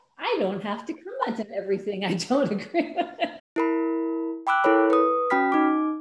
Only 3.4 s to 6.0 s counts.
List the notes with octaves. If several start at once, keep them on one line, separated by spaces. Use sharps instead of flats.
E4 A#4 B5
G5 B5 D6 E6 F#6
E4 A4 A#4 C#5 B5
B4 D#6
C#4 F#4 G5 B5 F6 B6
D#4 D6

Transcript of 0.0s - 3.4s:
I don't have to comment on everything I don't agree with.